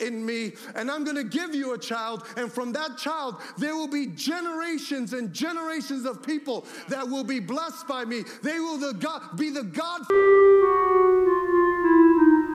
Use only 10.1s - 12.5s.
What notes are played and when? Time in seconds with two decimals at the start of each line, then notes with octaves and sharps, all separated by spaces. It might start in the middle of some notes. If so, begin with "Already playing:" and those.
Already playing: G4
10.60 F#4
11.21 F4
11.52 F4
11.83 E4
12.14 D#4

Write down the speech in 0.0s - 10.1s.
in me, and I'm going to give you a child. And from that child, there will be generations and generations of people that will be blessed by me. They will be the God